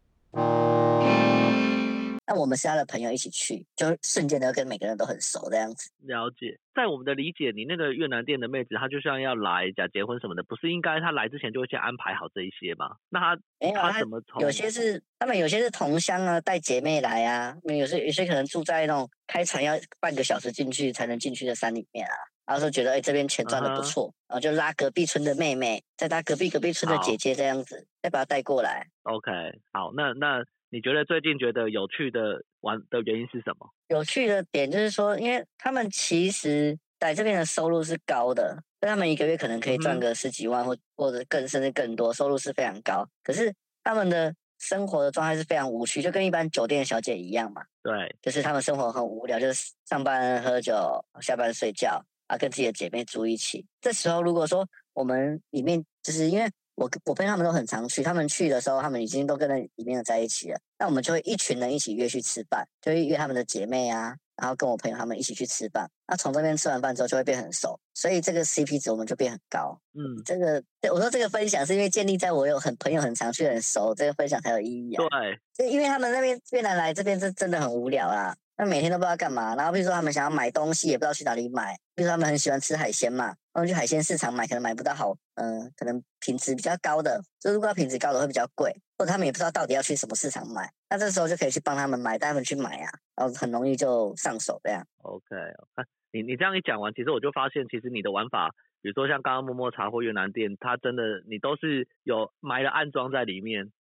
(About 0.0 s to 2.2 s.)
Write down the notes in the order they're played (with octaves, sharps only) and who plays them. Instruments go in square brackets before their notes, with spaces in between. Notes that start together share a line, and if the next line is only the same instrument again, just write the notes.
[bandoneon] A#2 D#3
[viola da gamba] G3 A3 C4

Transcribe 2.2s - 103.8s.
那我们是他的朋友一起去，就瞬间的跟每个人都很熟这样子。了解，在我们的理解，你那个越南店的妹子，她就像要来假结婚什么的，不是应该她来之前就会先安排好这一些吗？那她没有，她怎么从？有些是他们有些是同乡啊，带姐妹来啊，有些有些可能住在那种开船要半个小时进去才能进去的山里面啊，然后说觉得哎这边钱赚的不错，uh huh. 然后就拉隔壁村的妹妹，再拉隔壁隔壁村的姐姐这样子，再把她带过来。OK，好，那那。你觉得最近觉得有趣的玩的原因是什么？有趣的点就是说，因为他们其实在这边的收入是高的，那他们一个月可能可以赚个十几万或、嗯、或者更甚至更多，收入是非常高。可是他们的生活的状态是非常无趣，就跟一般酒店小姐一样嘛。对，就是他们生活很无聊，就是上班喝酒，下班睡觉啊，跟自己的姐妹住一起。这时候如果说我们里面就是因为。我我朋友他们都很常去，他们去的时候，他们已经都跟那里面的在一起了。那我们就会一群人一起约去吃饭，就会约他们的姐妹啊，然后跟我朋友他们一起去吃饭。那从这边吃完饭之后，就会变很熟，所以这个 CP 值我们就变很高。嗯，这个我说这个分享是因为建立在我有很朋友很常去很熟，这个分享才有意义啊。对，就因为他们那边越南来这边是真的很无聊啦，那每天都不知道干嘛。然后比如说他们想要买东西，也不知道去哪里买。比如说他们很喜欢吃海鲜嘛。他们去海鲜市场买，可能买不到好，嗯、可能品质比较高的。就如果品质高的会比较贵，或者他们也不知道到底要去什么市场买。那这时候就可以去帮他们买，带他们去买啊，然后很容易就上手这样。OK，你你这样一讲完，其实我就发现，其实你的玩法比如说像刚刚摸摸茶或越南店，它真的你都是有埋了暗装在里面。